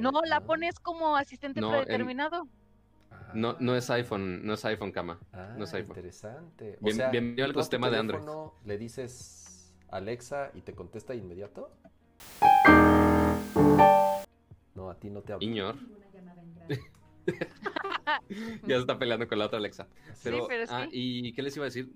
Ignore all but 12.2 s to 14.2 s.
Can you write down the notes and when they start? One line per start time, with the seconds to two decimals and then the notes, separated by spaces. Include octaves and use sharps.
12.42 G5 G#5
12.65 E1 D#4 D6 G6 C7
13.56 D#1 D3
13.79 D5 G5 A5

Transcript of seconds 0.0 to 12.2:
No, la pones como asistente No, en- predeterminado. No, no es iPhone, no es iPhone cama. Ah, no es iPhone. interesante. Bien- bienvenido al tú a tu ecosistema de Android. Le dices Alexa y te contesta de inmediato.